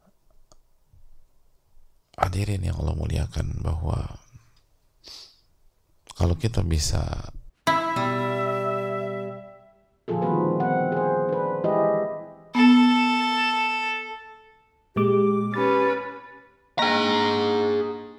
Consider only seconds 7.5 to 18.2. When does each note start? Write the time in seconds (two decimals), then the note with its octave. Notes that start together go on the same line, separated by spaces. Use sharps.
7.67 E4 E5 B5
7.96 B2 G3
10.08 A#2 D3 F3 F4 G#4 A4
10.22 D#3 G3 A3 C4 F#4 B4
10.60 B3 C4 F#5
10.92 G#4 C5
11.29 D4 B4
11.64 E3 G#3 E4 G4 G#4 D#5
12.55 B3 A4
14.96 A#2 G#3 G4 D6
15.54 C#4 G4 B4 A6
16.79 A#3 D4 G#4 A#5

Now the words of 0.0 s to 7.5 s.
hadirin yang Allah muliakan bahwa kalau kita bisa